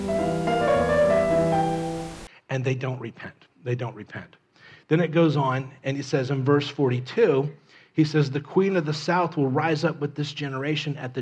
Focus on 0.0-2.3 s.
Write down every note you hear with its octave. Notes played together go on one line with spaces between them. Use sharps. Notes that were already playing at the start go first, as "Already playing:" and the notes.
Already playing: E2 G3
E5
E3 F5
A#3 F5
D5
C#5
E2
D5
G3
E5
E3 E5
G5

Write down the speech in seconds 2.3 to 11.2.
and they don't repent. They don't repent. Then it goes on, and he says in verse 42 he says, The queen of the south will rise up with this generation at the